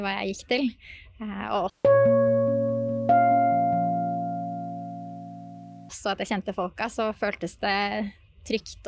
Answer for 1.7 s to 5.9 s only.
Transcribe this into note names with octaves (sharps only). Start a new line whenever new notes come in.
A#2 C#5
A#3
A#2
C#4
A#2
A#3
C#4 F5
C#4
F3
F3